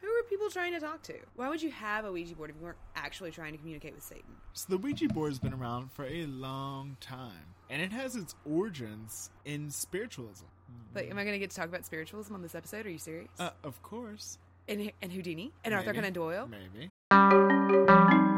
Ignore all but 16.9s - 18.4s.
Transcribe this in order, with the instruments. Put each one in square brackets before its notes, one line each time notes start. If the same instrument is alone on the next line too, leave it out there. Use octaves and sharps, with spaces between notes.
[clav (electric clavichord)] G3 [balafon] C#4
[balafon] G4 C#5
C#4
G4 C#5
[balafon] F3 [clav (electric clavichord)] G3
[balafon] C4 D#4